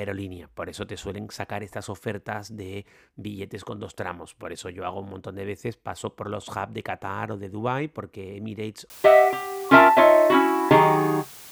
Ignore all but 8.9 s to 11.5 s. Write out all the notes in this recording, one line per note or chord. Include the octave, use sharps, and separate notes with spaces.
G4 D#5 E5 F#5
G4
C#4 F4 A#4 E5 A5
D#4 F4 C#5 D#5 E5
C#4 E4 F#4
D#3 F#3 D#4 G4 G#4